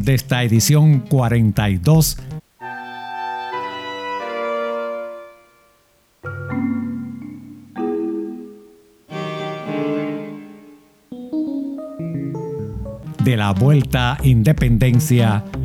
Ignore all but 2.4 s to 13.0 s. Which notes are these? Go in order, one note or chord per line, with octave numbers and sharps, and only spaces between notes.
B2 G5 A5
G2 B4 E5 B5
A#3 F4 D5
G2 C#3 F6
C#3 G#3 A#3 C4 C#4
D4
G#3 B3 E4 F4 G#4
D#3 F#3 G4
D3 D#3 G#3
B3
D#4
C#4
D#5
E3
C#3
A4
G#2
B1
C#5